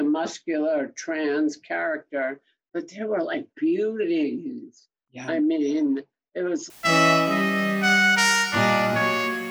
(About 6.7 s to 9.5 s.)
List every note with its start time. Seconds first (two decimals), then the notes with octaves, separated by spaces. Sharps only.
6.84 E3 C#4 D#5 E5
7.30 G3 D#5
7.83 F#5
8.17 A#4
8.53 A#2 G3 D4 D#5
8.96 F#3 A#3 C#5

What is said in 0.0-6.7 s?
muscular trans character, but there were like beauties. Yeah. I mean, it was